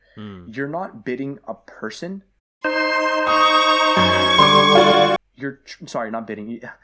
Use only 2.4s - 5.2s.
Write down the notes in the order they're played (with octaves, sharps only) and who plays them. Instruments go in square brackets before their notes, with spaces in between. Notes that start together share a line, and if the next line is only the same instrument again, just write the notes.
[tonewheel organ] D#4 C5 [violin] C6
[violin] A#5 C#6 [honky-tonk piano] D#6
[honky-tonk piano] F#2 [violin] C#6 G#6
[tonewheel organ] D3 G3 [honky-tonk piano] C6 D6
[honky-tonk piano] F4 F#4 D5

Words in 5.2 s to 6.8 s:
You're tr- sorry not bidding.